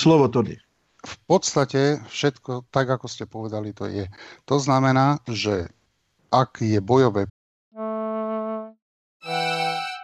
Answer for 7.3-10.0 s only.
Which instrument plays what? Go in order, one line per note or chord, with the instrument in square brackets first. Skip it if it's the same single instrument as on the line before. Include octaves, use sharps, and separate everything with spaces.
[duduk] A3
[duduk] E3 [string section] F#5 G5 E6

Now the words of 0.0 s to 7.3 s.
slovo, Tony. V podstate všetko, tak ako ste povedali, to je. To znamená, že ak je bojové